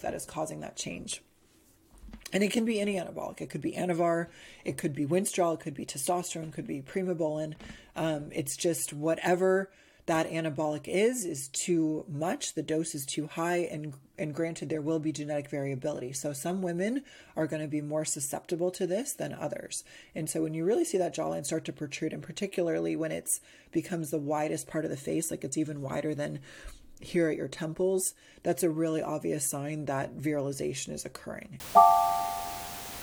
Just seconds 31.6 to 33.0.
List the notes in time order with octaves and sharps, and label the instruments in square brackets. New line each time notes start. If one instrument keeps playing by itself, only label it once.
[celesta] F5 G5 A5 D6